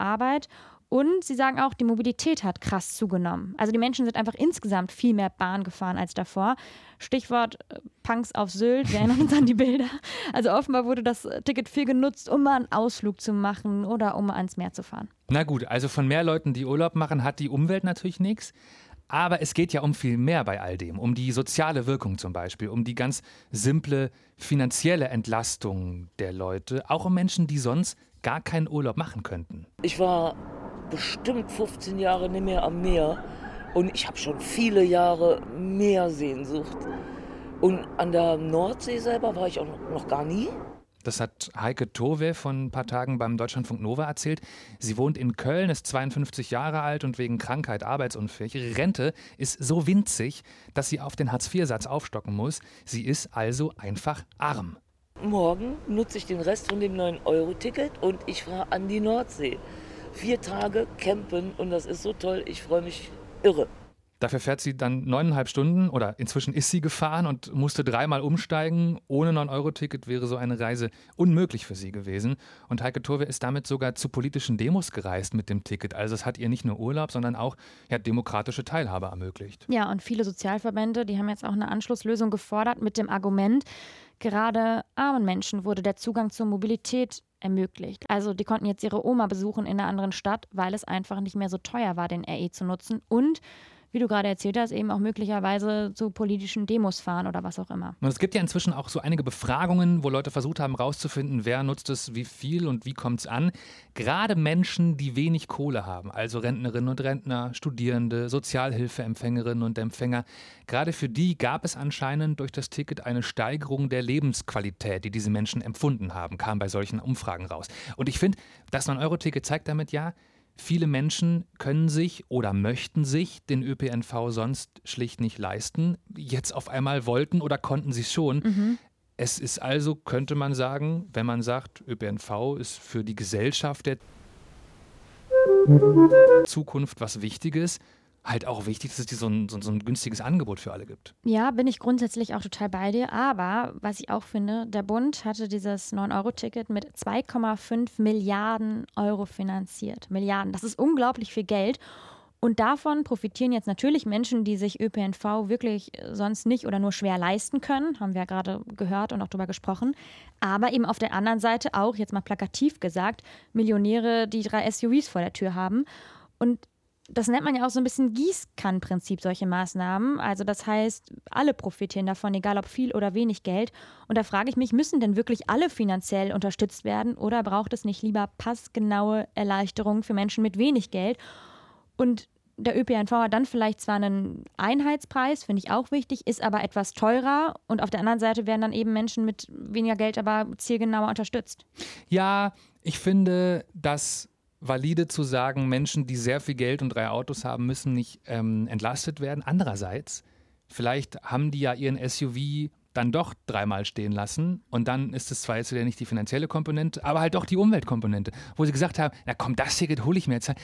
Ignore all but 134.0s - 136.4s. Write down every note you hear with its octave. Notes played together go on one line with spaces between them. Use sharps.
C5
G4
D3
G#4
E4
C5
B4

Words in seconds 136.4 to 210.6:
Zukunft was Wichtiges, halt auch wichtig, dass es so ein, so, so ein günstiges Angebot für alle gibt. Ja, bin ich grundsätzlich auch total bei dir. Aber was ich auch finde, der Bund hatte dieses 9-Euro-Ticket mit 2,5 Milliarden Euro finanziert. Milliarden, das ist unglaublich viel Geld. Und davon profitieren jetzt natürlich Menschen, die sich ÖPNV wirklich äh, sonst nicht oder nur schwer leisten können, haben wir ja gerade gehört und auch darüber gesprochen. Aber eben auf der anderen Seite auch, jetzt mal plakativ gesagt, Millionäre, die drei SUVs vor der Tür haben. Und das nennt man ja auch so ein bisschen Gießkannenprinzip, solche Maßnahmen. Also das heißt, alle profitieren davon, egal ob viel oder wenig Geld. Und da frage ich mich, müssen denn wirklich alle finanziell unterstützt werden oder braucht es nicht lieber passgenaue Erleichterungen für Menschen mit wenig Geld? Und der ÖPNV hat dann vielleicht zwar einen Einheitspreis, finde ich auch wichtig, ist aber etwas teurer und auf der anderen Seite werden dann eben Menschen mit weniger Geld aber zielgenauer unterstützt. Ja, ich finde das valide zu sagen, Menschen, die sehr viel Geld und drei Autos haben, müssen nicht ähm, entlastet werden. Andererseits, vielleicht haben die ja ihren SUV dann doch dreimal stehen lassen. Und dann ist es zwar jetzt wieder nicht die finanzielle Komponente, aber halt doch die Umweltkomponente, wo sie gesagt haben, na komm, das Ticket hole ich mir jetzt.